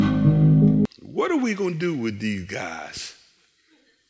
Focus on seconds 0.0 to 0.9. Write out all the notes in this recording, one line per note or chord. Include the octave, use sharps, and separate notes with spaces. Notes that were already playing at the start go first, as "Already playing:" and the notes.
Already playing: G#1
D#3
G#3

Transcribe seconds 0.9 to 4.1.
What are we going to do with these guys?